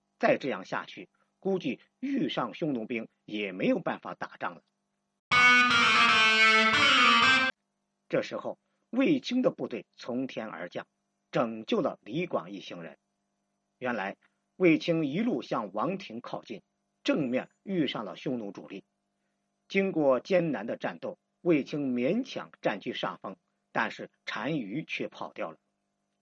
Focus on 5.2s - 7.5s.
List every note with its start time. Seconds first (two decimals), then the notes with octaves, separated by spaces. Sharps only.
5.33 B3
5.70 A#3
5.83 A3
5.95 A#3
6.09 A3
6.74 D4
6.82 C#4
6.89 C4
6.97 B3
7.04 A#3
7.23 C4